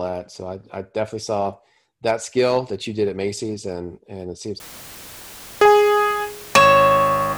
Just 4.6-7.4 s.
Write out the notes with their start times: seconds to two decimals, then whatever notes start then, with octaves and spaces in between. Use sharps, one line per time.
5.61 G#4 G#5
6.55 G#1 C#5 E7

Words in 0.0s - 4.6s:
at. So I, I definitely saw that skill that you did at Macy's, and and it seems